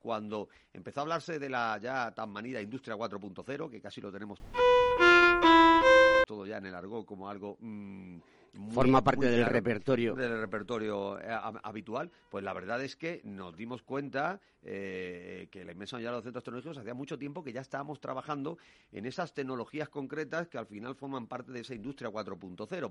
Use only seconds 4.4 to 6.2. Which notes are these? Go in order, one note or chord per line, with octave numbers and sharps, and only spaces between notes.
B4
F4
E4
C5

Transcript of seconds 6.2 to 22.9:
todo ya en el argot como algo... Mm, Forma parte del repertorio. Del repertorio eh, habitual, pues la verdad es que nos dimos cuenta eh, que la inmensa mayoría de los centros tecnológicos hacía mucho tiempo que ya estábamos trabajando en esas tecnologías concretas que al final forman parte de esa Industria 4.0.